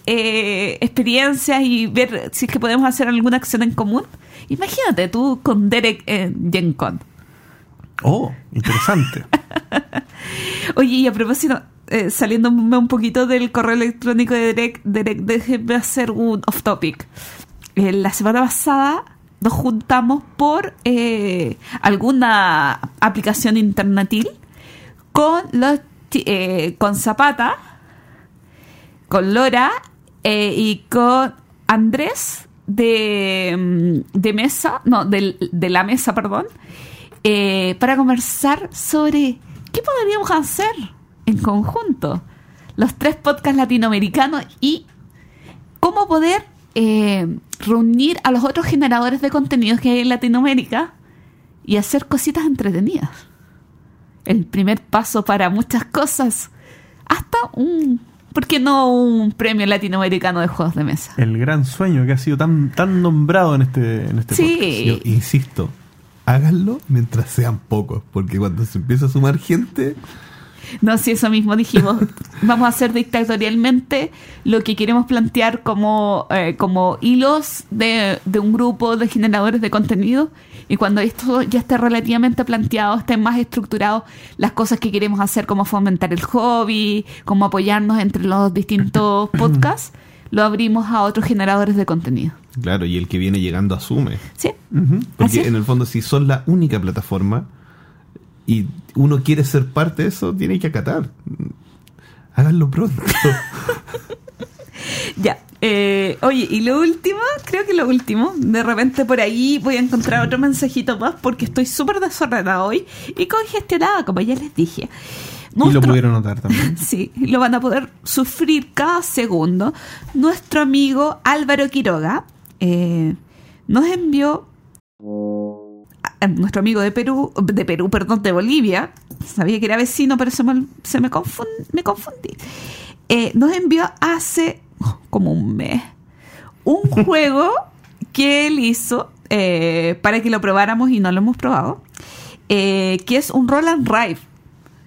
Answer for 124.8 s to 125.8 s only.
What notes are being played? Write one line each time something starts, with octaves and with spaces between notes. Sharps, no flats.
G#2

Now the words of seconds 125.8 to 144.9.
a- nuestro amigo de Perú, de Perú, perdón, de Bolivia, sabía que era vecino, pero se me, se me, confun- me confundí, Eh, nos envió hace oh, como un mes un juego que él hizo eh, para que lo probáramos y no lo hemos probado, eh, que es un Roll and Ride.